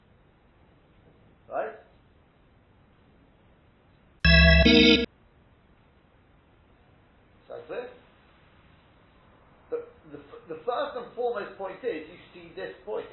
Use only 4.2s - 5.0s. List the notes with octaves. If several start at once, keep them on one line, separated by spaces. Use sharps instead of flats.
C#2 E3 E5
A3 B3 D#4 A#4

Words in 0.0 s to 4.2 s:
Right?